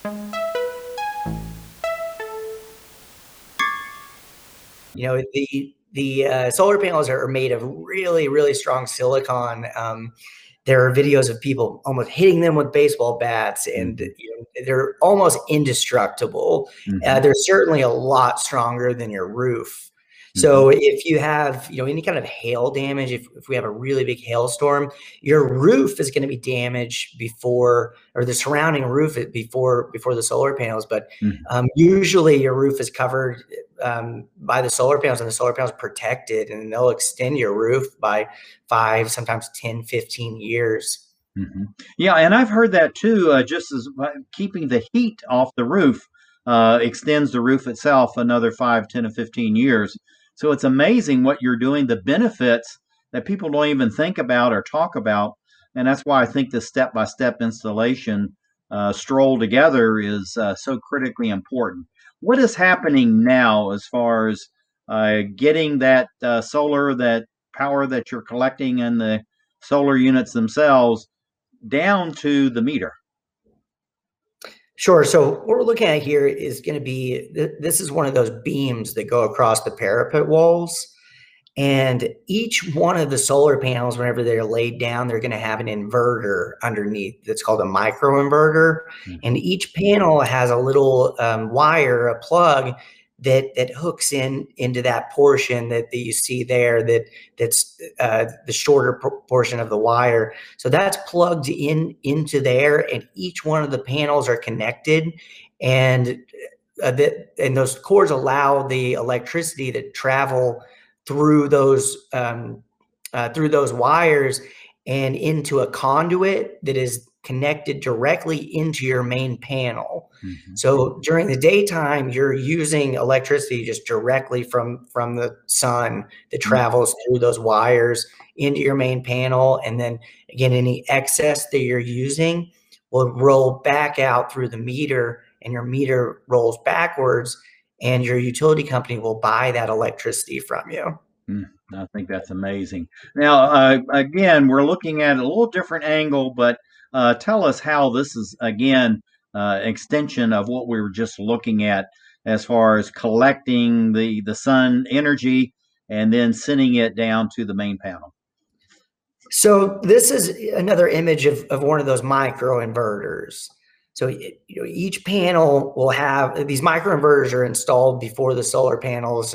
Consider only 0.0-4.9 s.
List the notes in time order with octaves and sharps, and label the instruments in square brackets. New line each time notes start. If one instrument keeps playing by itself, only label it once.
[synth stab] G#3
E5
B4
G#5
A1
E5
A4
[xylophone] C#6 D6 G#6 A6 C7 C#7